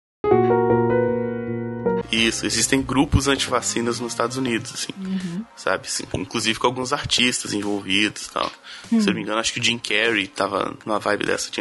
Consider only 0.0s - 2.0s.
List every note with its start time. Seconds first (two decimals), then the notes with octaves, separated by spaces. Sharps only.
0.24 G#4
0.31 A#2 F#4
0.50 A#4
0.70 A#2 A#4
0.90 B4
1.08 A#2
1.47 A#2
1.85 F#3 A#4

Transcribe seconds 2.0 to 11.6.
Isso, existem grupos antivacinas nos Estados Unidos, assim, uhum. sabe? Assim, inclusive com alguns artistas envolvidos, e tal. Uhum. Se eu não me engano, acho que o Jim Carrey tava numa vibe dessa de